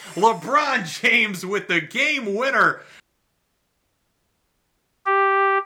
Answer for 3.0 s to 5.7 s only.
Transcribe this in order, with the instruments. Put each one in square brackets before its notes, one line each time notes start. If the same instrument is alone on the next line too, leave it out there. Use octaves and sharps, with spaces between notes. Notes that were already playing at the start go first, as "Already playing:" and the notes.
[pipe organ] G4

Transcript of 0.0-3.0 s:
LeBron James with the game winner